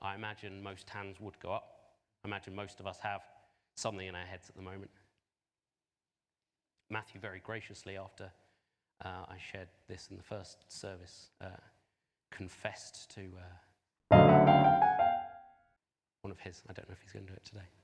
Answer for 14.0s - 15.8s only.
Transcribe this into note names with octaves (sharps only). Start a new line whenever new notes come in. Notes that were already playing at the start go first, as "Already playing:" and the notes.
F#1 F#2 D3 F#3 A3 D#5 F5
E5 F#5
F5 G5
F5 G5
F#5 G#5
F5 G5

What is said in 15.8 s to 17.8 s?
one of his. I don't know if he's going to do it today,